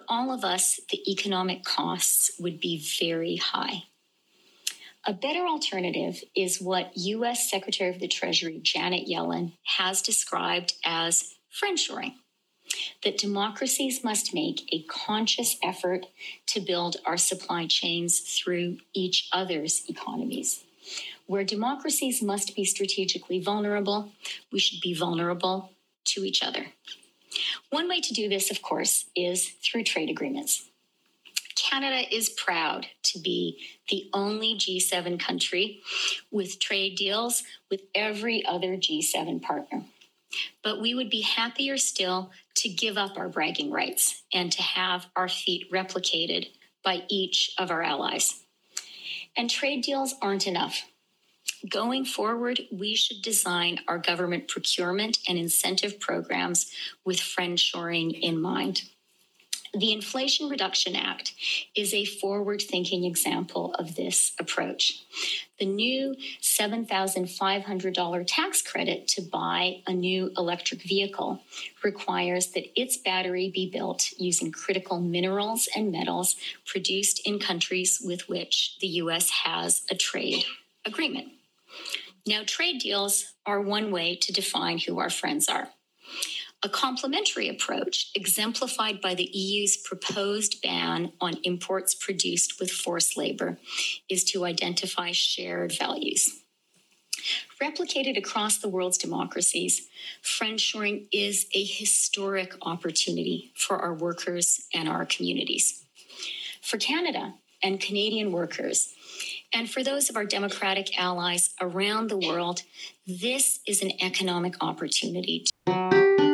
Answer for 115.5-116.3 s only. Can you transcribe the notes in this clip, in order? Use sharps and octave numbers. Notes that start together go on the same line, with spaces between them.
F#3
G4
D4